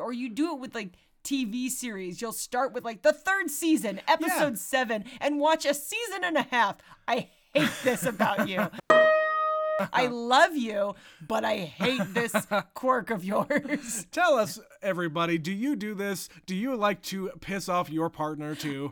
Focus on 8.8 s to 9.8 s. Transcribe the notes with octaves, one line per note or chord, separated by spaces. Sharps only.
D#5